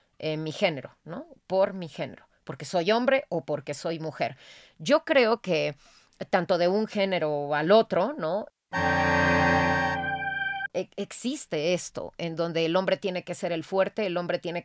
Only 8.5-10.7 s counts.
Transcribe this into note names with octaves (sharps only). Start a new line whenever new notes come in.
F2 D3 C#5 G5 A5 A#5